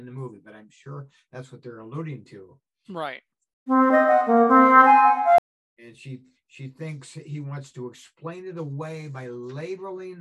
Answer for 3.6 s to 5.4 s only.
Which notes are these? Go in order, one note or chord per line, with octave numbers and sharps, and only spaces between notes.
C4
D#5
F#5
A#3
C4
G#5
F#5
F5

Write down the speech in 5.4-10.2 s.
and she she thinks he wants to explain it away by labeling